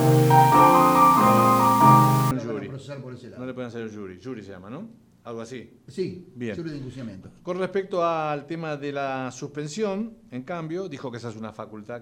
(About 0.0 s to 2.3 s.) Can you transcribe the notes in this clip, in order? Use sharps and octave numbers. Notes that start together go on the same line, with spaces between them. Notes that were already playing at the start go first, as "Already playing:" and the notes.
Already playing: C3 D#3 A#3
G5 A#5
D3 F3 C4 A#5 D6
C6 D#6
A#5 D6
A#2 G#3 C4 C6 D#6
C6 D#6
A#5 D6
C3 D#3 G#3 A#5 D6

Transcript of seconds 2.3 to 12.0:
un jury. No le pueden hacer un jury. Jury se llama, ¿no? Algo así. Sí, Bien. jury de enjuiciamiento. Con respecto al tema de la suspensión, en cambio, dijo que esa es una facultad